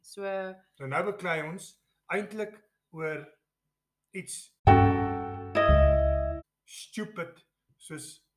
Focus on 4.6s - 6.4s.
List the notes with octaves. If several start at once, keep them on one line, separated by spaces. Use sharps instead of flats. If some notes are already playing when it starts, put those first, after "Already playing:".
G2 C#4 F#4 A4 G5
E4 D#5
C#2